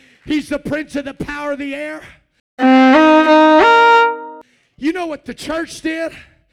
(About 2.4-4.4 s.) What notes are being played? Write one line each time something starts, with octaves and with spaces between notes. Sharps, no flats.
C4
D#4
D#4
A#4